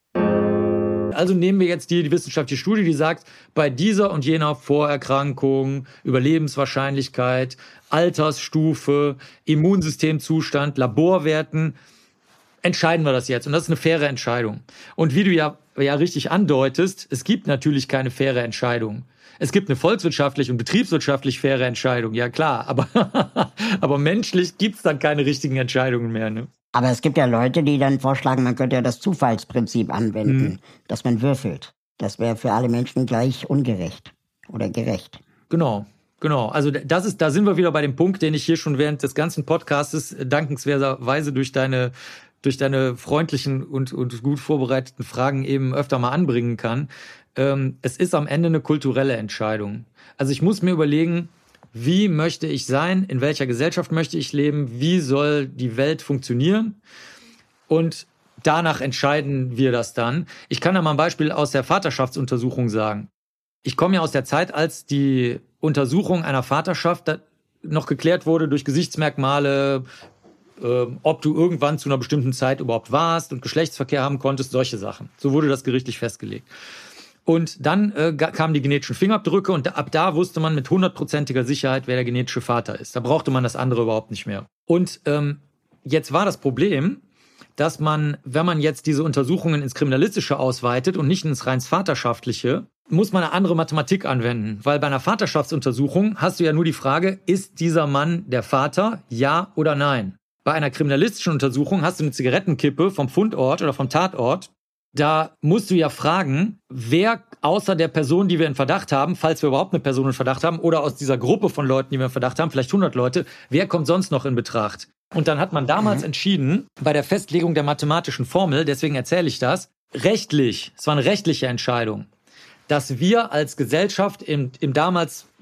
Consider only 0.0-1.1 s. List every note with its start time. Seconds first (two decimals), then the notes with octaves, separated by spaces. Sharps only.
0.15 F2 G#2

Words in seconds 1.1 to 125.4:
Also nehmen wir jetzt die, die wissenschaftliche Studie, die sagt, bei dieser und jener Vorerkrankung, Überlebenswahrscheinlichkeit, Altersstufe, Immunsystemzustand, Laborwerten, entscheiden wir das jetzt. Und das ist eine faire Entscheidung. Und wie du ja, ja richtig andeutest, es gibt natürlich keine faire Entscheidung. Es gibt eine volkswirtschaftlich und betriebswirtschaftlich faire Entscheidung, ja klar, aber, aber menschlich gibt's dann keine richtigen Entscheidungen mehr. Ne? Aber es gibt ja Leute, die dann vorschlagen, man könnte ja das Zufallsprinzip anwenden, mhm. dass man würfelt. Das wäre für alle Menschen gleich ungerecht oder gerecht. Genau. Genau, also das ist, da sind wir wieder bei dem Punkt, den ich hier schon während des ganzen Podcastes dankenswerterweise durch deine durch deine freundlichen und, und gut vorbereiteten Fragen eben öfter mal anbringen kann. Ähm, es ist am Ende eine kulturelle Entscheidung. Also ich muss mir überlegen, wie möchte ich sein, in welcher Gesellschaft möchte ich leben, wie soll die Welt funktionieren und danach entscheiden wir das dann. Ich kann da mal ein Beispiel aus der Vaterschaftsuntersuchung sagen. Ich komme ja aus der Zeit, als die Untersuchung einer Vaterschaft noch geklärt wurde durch Gesichtsmerkmale, äh, ob du irgendwann zu einer bestimmten Zeit überhaupt warst und Geschlechtsverkehr haben konntest, solche Sachen. So wurde das gerichtlich festgelegt. Und dann äh, kamen die genetischen Fingerabdrücke und ab da wusste man mit hundertprozentiger Sicherheit, wer der genetische Vater ist. Da brauchte man das andere überhaupt nicht mehr. Und ähm, jetzt war das Problem, dass man, wenn man jetzt diese Untersuchungen ins Kriminalistische ausweitet und nicht ins rein Vaterschaftliche, muss man eine andere Mathematik anwenden. Weil bei einer Vaterschaftsuntersuchung hast du ja nur die Frage, ist dieser Mann der Vater, ja oder nein? Bei einer kriminalistischen Untersuchung hast du eine Zigarettenkippe vom Fundort oder vom Tatort. Da musst du ja fragen, wer außer der Person, die wir in Verdacht haben, falls wir überhaupt eine Person in Verdacht haben, oder aus dieser Gruppe von Leuten, die wir in Verdacht haben, vielleicht 100 Leute, wer kommt sonst noch in Betracht? Und dann hat man damals mhm. entschieden, bei der Festlegung der mathematischen Formel, deswegen erzähle ich das, rechtlich, es war eine rechtliche Entscheidung, dass wir als Gesellschaft im, im damals